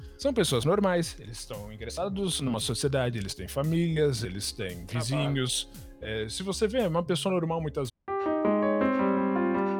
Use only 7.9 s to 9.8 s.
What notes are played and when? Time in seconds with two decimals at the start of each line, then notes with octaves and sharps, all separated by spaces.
8.08 G4
8.26 D#4
8.45 G#3
8.62 C#5
8.81 C4
8.99 G3
9.17 G3
9.36 F4
9.54 G3